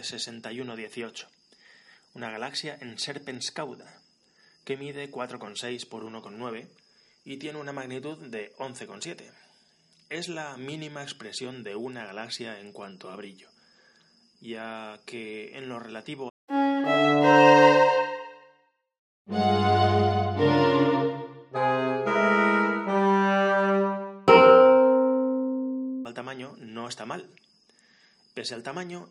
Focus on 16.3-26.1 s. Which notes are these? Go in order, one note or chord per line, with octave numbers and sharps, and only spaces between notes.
C#4
D3 E5
C5 A#5
G2 G#3 F4 F#5
C#3 D4 F4 A#4
C3 G#4
G#3 A3 E4 A#4 B4 E5
G3
C4 A#4